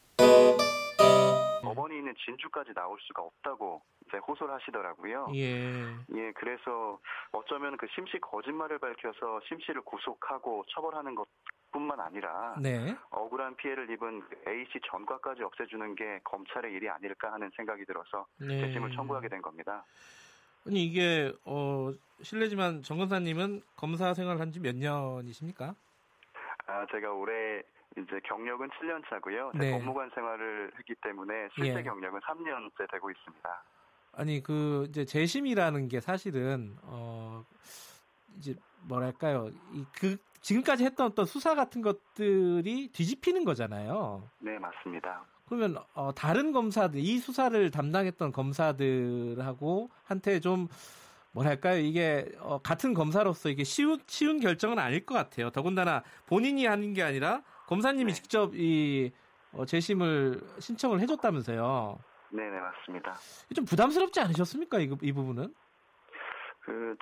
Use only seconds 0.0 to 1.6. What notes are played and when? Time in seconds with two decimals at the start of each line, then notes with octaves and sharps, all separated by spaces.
0.19 B2 G#3 B4
0.59 D5
0.99 C3 G3 D#5